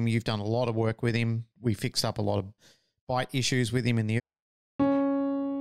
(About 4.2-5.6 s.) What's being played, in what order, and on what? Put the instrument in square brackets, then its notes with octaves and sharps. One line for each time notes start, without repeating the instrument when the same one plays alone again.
[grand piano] C#4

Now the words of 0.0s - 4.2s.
you've done a lot of work with him. We fixed up a lot of bite issues with him in the